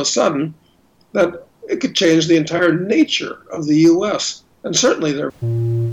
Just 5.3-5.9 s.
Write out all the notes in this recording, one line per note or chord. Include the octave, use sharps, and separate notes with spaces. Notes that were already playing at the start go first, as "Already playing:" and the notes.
A#2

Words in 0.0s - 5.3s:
sudden that it could change the entire nature of the U.S. And certainly their